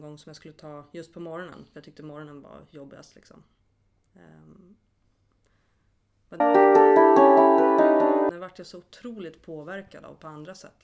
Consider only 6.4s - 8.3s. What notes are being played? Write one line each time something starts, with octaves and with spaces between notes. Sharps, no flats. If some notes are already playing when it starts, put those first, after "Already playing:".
Already playing: A#3 D4 A#4
G4
A4
E4
C#4
E4
B4
D#4
D4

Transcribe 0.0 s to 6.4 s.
gång som jag skulle ta just på morgonen. För jag tyckte morgonen var jobbigast liksom. Ehm, Men